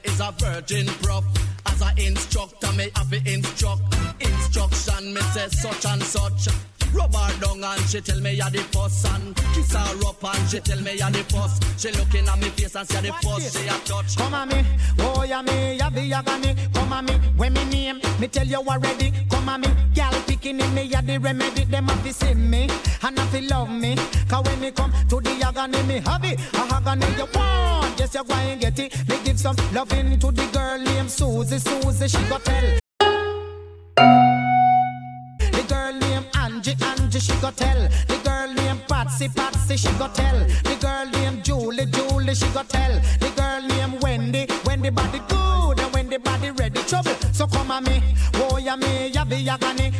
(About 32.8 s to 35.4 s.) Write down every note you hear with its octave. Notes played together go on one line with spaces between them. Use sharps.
F2 G#4
C3 B3 F5 F#5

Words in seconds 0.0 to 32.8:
is a virgin prof. As a instructor, me have to instruct. Instruction, me say such and such. Rub her down and she tell me you're the first and kiss her up and she tell me you're the first. She looking at me face and say the first she a touch. Come on me, oh yeah me, ya be agony. Come on me, when me name, me tell you already. Come on me, gal picking in me, ya the remedy. Them have to see me and have to love me. Cause when me come to the agony, me have it. A agony you want, yes you go and get it. Me give some loving to the girl named Susie, Susie she go tell.